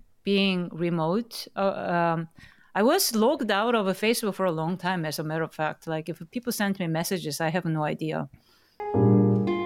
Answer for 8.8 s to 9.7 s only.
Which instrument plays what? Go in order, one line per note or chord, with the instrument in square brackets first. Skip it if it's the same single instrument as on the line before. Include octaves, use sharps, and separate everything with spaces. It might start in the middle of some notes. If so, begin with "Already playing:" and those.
Already playing: [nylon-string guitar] G#4
[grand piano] A#2 G3 A#3 D4
[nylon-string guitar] F4